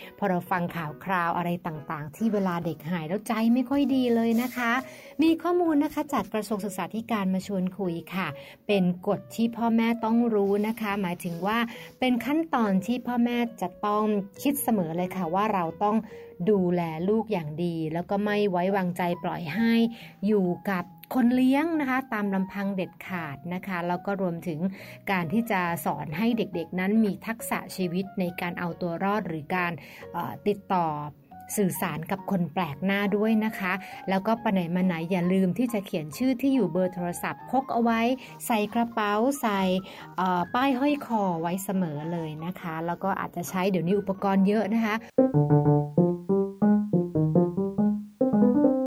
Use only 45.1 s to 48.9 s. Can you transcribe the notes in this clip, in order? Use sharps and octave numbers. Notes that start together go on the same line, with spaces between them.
C4
D3
D3
D3
F3
G3
G#3
F3
D#3
F3
G3
G#3
C4
G#3
B3
D4
C4